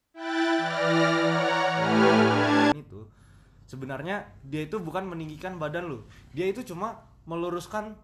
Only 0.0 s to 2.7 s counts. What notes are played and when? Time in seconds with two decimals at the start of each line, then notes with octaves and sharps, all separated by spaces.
0.14 E4 G5 F#6 A6
0.58 E3 D5 F6 A#6
1.21 C#5 F#5 A#5
1.75 A2 A3 G4 B4 G#5 F6
2.25 D4 A5 G#6